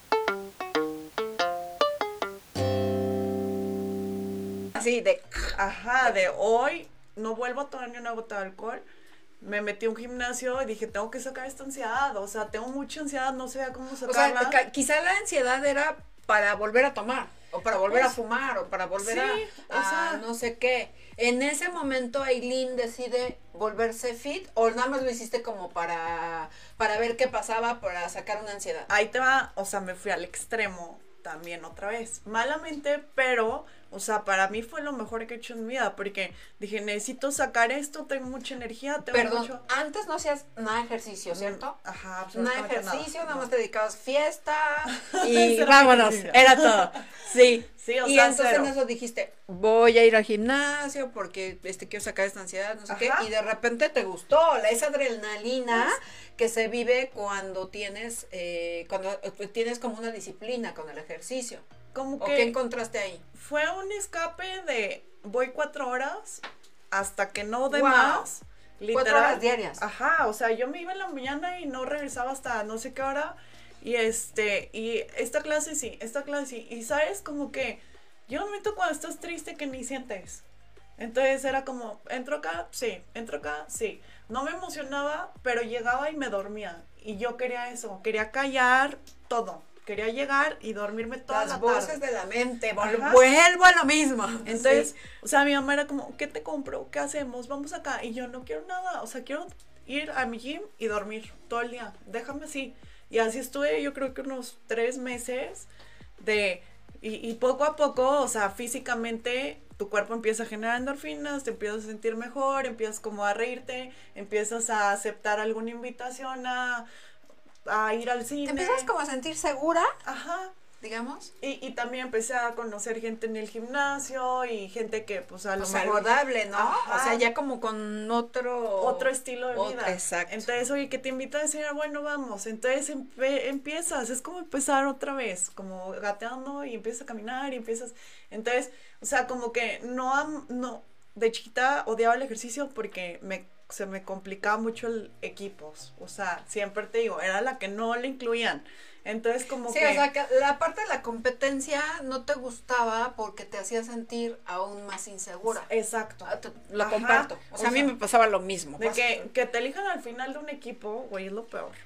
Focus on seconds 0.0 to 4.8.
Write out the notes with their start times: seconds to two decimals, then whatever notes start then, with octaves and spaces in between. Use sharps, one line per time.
0.12 A4
0.28 G3
0.60 F#4
0.75 D#3
1.18 A3
1.39 F3
1.81 D5
2.01 G#4
2.22 G3
2.55 G2 G3 C4 E5